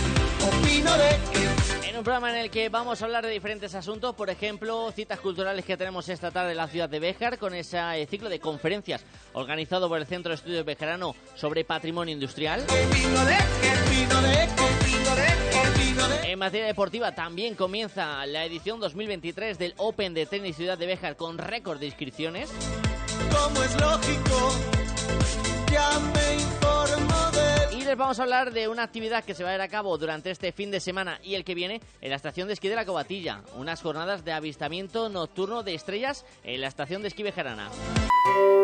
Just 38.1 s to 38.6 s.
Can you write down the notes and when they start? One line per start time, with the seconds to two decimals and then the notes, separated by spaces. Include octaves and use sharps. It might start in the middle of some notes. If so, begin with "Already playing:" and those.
Already playing: B5
38.25 G3 C4 G4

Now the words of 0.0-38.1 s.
opino de que un programa en el que vamos a hablar de diferentes asuntos, por ejemplo, citas culturales que tenemos esta tarde en la ciudad de Béjar, con ese eh, ciclo de conferencias organizado por el Centro de Estudios Bejarano sobre Patrimonio Industrial. En materia deportiva también comienza la edición 2023 del Open de Tenis Ciudad de Béjar con récord de inscripciones. Como es lógico, ya me informo de y les vamos a hablar de una actividad que se va a llevar a cabo durante este fin de semana y el que viene en la estación de esquí de la Cobatilla. Unas jornadas de avistamiento nocturno de estrellas en la estación de esquí Bejarana.